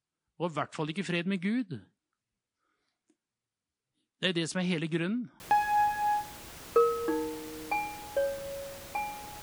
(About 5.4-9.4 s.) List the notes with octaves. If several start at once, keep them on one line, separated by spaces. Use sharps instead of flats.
G#5
A#4
D#4
G#5
C#5
G#5